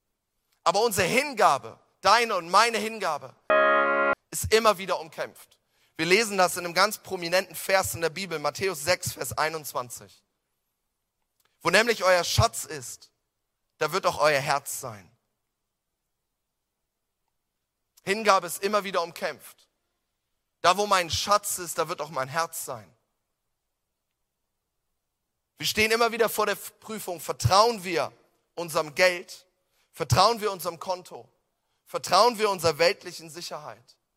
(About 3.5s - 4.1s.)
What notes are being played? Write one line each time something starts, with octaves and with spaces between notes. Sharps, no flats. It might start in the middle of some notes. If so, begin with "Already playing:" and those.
Already playing: G#3 C#4 F4 D#5 G#5